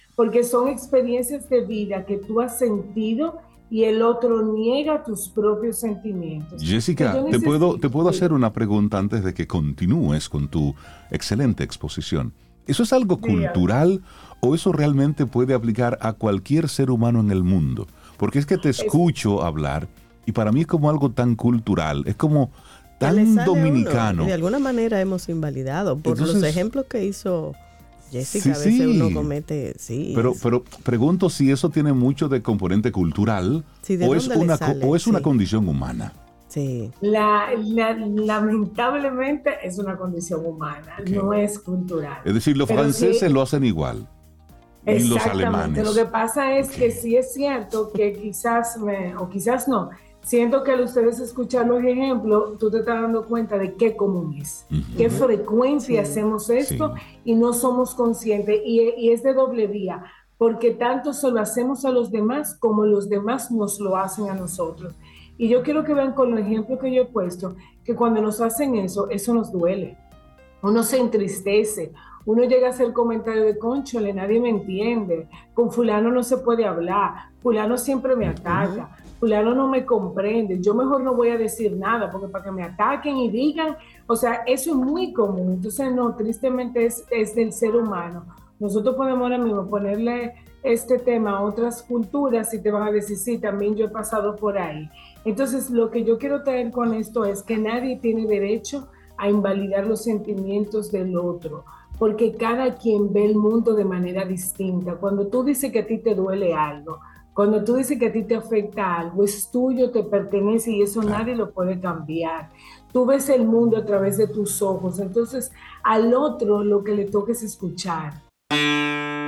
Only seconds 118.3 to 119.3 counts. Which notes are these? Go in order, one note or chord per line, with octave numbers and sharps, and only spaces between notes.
D3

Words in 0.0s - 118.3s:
porque son experiencias de vida que tú has sentido y el otro niega tus propios sentimientos. Jessica, te puedo, te puedo hacer una pregunta antes de que continúes con tu excelente exposición. ¿Eso es algo Dígame. cultural o eso realmente puede aplicar a cualquier ser humano en el mundo? Porque es que te escucho hablar y para mí es como algo tan cultural, es como tan uno, dominicano. de alguna manera hemos invalidado por los ejemplos que hizo Jessica. Sí, a veces sí. uno comete, sí. Pero, pero pregunto si eso tiene mucho de componente cultural Sí, ¿de o, es una, sale? o es una condición humana. sí. La, la- lamentablemente es una condición humana, Ok. no es cultural. Es decir, los Pero franceses sí- lo hacen igual. Y los Exactamente. alemanes. Lo que pasa es Ok. que sí es cierto que quizás me, o quizás no, siento que al ustedes escuchar los ejemplos, tú te estás dando cuenta de qué común es, Ujú. qué frecuencia Sí. hacemos esto Sí. y no somos conscientes y, y es de doble vía, porque tanto se lo hacemos a los demás como los demás nos lo hacen a nosotros. Y yo quiero que vean con los ejemplos que yo he puesto, que cuando nos hacen eso, eso nos duele uno se entristece, uno llega a hacer comentarios de conchole, nadie me entiende, con fulano no se puede hablar, fulano siempre me ataca, fulano no me comprende, yo mejor no voy a decir nada, porque para que me ataquen y digan, o sea, eso es muy común, entonces no, tristemente es, es del ser humano. Nosotros podemos ahora mismo ponerle este tema a otras culturas y te van a decir, sí, también yo he pasado por ahí. Entonces, lo que yo quiero traer con esto es que nadie tiene derecho a invalidar los sentimientos del otro, porque cada quien ve el mundo de manera distinta. Cuando tú dices que a ti te duele algo, cuando tú dices que a ti te afecta algo, es tuyo, te pertenece y eso nadie lo puede cambiar. Tú ves el mundo a través de tus ojos, entonces al otro lo que le toca es escuchar,